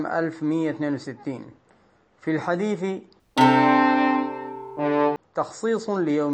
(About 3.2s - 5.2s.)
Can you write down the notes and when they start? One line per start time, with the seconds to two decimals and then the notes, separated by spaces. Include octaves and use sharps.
3.37 C3 C4 D4 A4
4.77 D3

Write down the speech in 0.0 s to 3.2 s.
1162 في الحديث